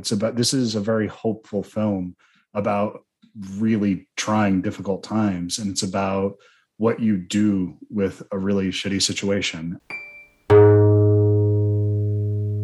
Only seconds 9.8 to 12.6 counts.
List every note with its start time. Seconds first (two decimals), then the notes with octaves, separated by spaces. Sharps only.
9.90 D7
10.50 G#2